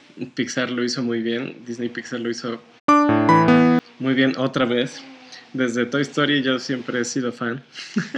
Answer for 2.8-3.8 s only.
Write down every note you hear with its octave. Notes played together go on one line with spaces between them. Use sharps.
D4 D6
A2
E3 B5
B3